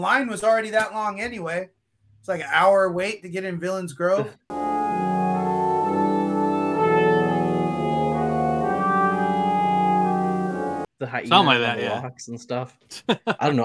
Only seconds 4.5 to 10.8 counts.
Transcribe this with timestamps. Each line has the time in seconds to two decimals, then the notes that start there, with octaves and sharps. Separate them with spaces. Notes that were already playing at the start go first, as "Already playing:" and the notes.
Already playing: D2 D3 F3 G#3 G#4
4.86 F#2 D#3 F#3
5.33 A4
5.80 G2 E3 G3 A4
6.26 A4
6.74 E2 B2 F#3 A4
7.20 G#4
7.67 D#2 C#3 F3
8.14 F#4
8.61 F#2 D3 G3 G4
9.08 G#4
9.54 F#2 D#3 F#3
10.01 G4
10.48 F2 D3 F3 G#3 C#4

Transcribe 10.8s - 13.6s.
The hyena Something like that, yeah. rocks and stuff. I don't know.